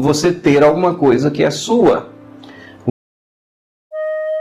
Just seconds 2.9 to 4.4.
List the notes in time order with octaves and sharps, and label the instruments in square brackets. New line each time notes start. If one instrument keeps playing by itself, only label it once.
[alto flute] D#5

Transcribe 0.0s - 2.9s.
você ter alguma coisa que é sua. O